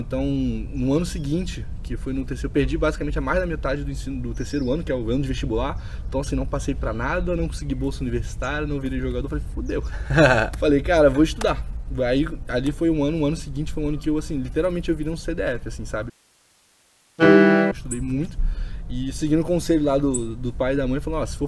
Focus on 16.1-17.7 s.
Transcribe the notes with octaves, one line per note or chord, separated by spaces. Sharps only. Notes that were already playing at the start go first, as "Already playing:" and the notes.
D#3 E3 G3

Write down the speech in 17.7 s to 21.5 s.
Eu estudei muito. E seguindo o conselho lá do, do pai e da mãe, falou, ó, se for